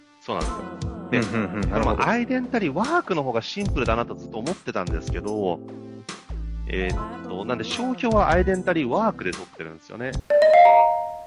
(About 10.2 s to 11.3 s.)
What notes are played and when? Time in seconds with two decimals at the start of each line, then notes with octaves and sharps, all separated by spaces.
10.30 D5
10.42 D#5
10.54 F5
10.65 A#5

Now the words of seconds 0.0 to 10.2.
そうなんですよ。で、うんうんうんだからまあアイデンタリーワークの方がシンプルだなとずっと思ってたんですけど、えーっと、なんで商標はアイデンタリーワークで取ってるんですよね。